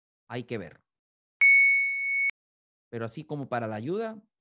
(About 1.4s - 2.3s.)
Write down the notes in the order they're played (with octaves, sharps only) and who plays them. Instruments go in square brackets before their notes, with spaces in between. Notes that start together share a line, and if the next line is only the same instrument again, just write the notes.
[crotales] C#7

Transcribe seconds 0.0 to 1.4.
hay que ver.